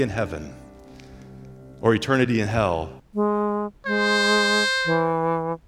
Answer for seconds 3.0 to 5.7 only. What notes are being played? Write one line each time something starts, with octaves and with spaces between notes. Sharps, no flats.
G#3
G#3 C5
E3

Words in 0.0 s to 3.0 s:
in heaven or eternity in hell